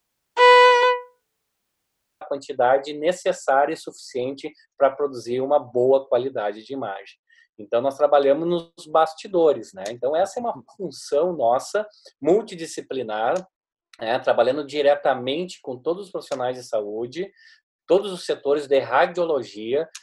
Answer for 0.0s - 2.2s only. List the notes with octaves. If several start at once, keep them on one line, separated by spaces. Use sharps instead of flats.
B4